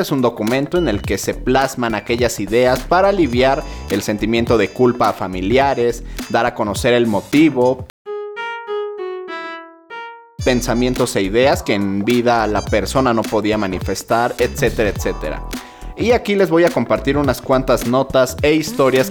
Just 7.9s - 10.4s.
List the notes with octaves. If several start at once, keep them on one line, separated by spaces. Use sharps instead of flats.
G#4
A#4
G#4
F#4
E4
A#4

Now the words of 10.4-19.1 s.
pensamientos e ideas que en vida la persona no podía manifestar, etcétera, etcétera. Y aquí les voy a compartir unas cuantas notas e historias